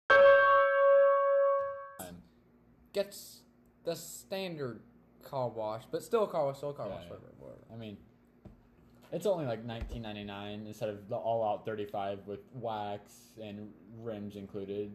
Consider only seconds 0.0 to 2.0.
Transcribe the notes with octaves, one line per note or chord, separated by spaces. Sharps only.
C#5 C#6 E6 G6